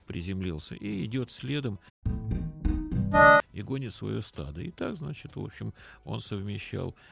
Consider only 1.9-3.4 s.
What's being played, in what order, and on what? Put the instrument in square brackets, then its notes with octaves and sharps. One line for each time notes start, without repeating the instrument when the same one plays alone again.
[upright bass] A2
D#3
D#4
G2 C3
[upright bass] D3 A3 [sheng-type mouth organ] D4 D#5